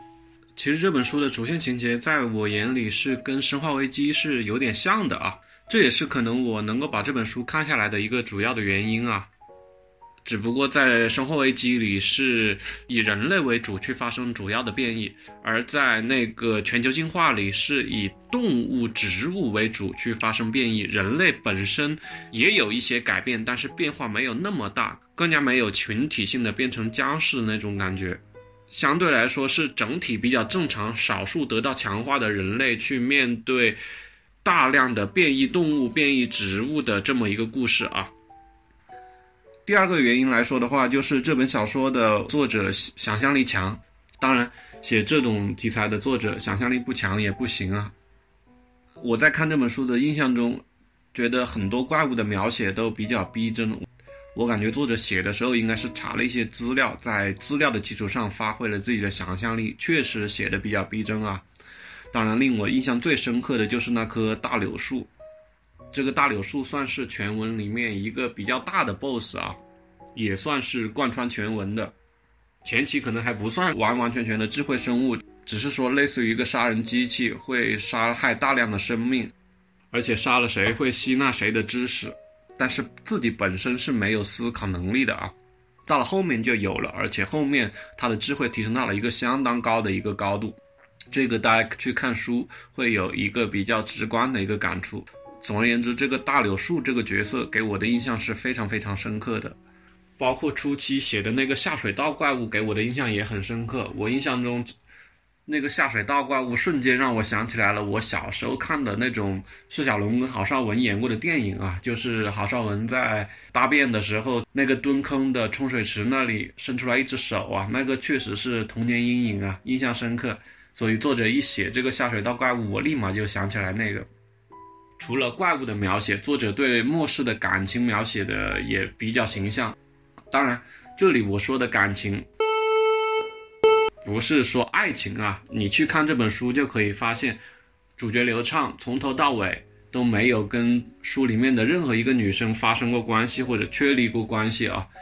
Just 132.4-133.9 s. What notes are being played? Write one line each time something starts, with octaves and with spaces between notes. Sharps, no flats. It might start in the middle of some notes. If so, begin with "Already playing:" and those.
Already playing: A4
A4